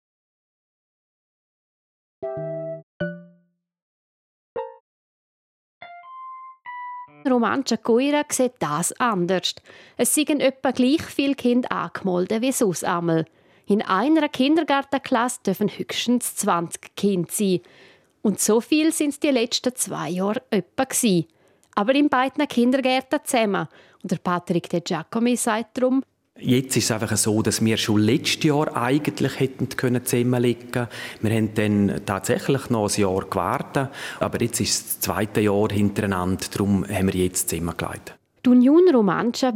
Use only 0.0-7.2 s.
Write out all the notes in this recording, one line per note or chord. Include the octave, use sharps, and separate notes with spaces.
G4 E5
D#3 D#4
F3 D5 F#6
A#4 C5 A5 A#5
F5
C6
B5
D3